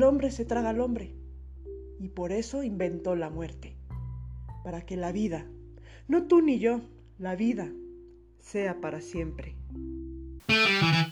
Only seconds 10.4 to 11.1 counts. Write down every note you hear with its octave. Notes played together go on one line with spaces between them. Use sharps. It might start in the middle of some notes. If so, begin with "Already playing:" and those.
A3
G3
E3
E3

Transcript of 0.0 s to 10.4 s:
hombre se traga al hombre. Y por eso inventó la muerte, para que la vida, no tú ni yo, la vida, sea para siempre.